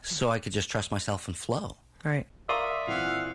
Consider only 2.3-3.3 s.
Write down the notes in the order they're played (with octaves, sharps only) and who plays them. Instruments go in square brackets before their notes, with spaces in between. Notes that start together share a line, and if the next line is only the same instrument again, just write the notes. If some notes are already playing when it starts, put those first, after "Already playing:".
[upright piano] A#4 F5 C#6 [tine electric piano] D5 C6 D#6 [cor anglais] E5
[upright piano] A#2 E3 C4 [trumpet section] F5 F#5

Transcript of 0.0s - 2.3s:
so I could just trust myself and flow. Right.